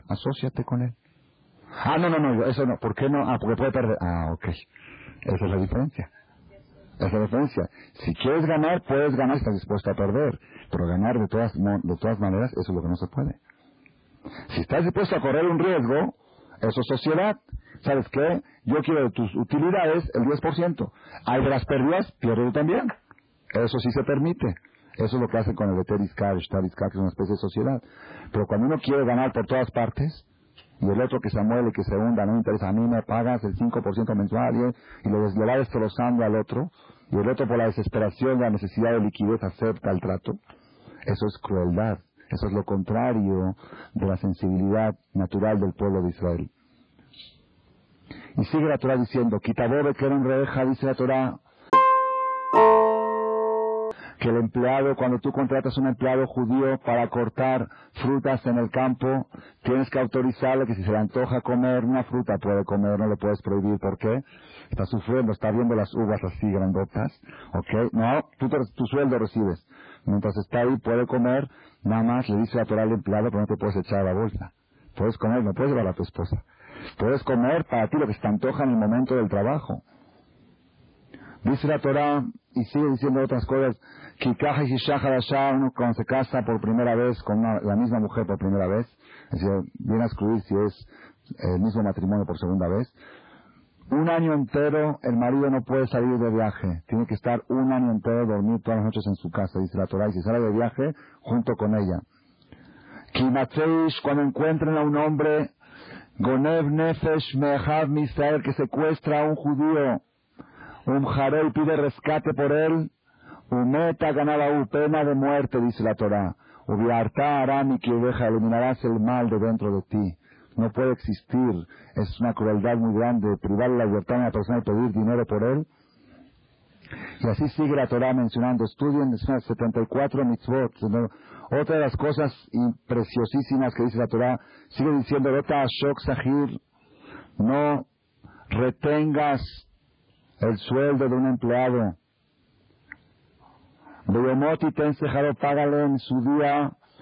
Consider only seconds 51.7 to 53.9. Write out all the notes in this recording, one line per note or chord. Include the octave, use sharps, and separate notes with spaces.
C5
A3 A#5 E6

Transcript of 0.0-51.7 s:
Asociate con él. Ah, no, no, no, eso no. ¿Por qué no? Ah, porque puede perder. Ah, ok. Esa es la diferencia. Esa es la diferencia. Si quieres ganar, puedes ganar estás dispuesto a perder. Pero ganar de todas, de todas maneras, eso es lo que no se puede. Si estás dispuesto a correr un riesgo, eso es sociedad. ¿Sabes qué? Yo quiero de tus utilidades el 10%. Hay de las pérdidas, pierdo también. Eso sí se permite. Eso es lo que hacen con el Eteriskar, que es una especie de sociedad. Pero cuando uno quiere ganar por todas partes, y el otro que se mueve, que se hunda, no me interesa, a mí me pagas el 5% mensual y, y le va destrozando al otro, y el otro por la desesperación, la necesidad de liquidez acepta el trato, eso es crueldad. Eso es lo contrario de la sensibilidad natural del pueblo de Israel. Y sigue la Torah diciendo, Kitabobe que reja, dice la Torah,